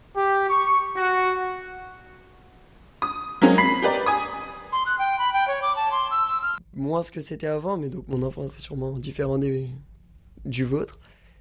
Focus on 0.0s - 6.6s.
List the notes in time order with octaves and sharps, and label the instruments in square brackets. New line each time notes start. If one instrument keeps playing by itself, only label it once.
[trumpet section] G4
C#6
F#4
[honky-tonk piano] D#6
F#3 G#3 A#3 C4 C#4
B5 B6 C7
G4 A#4 B4 D5
G#5 D#6
[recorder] C6
F#6
G5
B5
G5
C#5
D6
A5
C6
E6
E6
F6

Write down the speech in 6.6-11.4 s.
moins ce que c'était avant, mais donc mon enfance est sûrement différent du vôtre.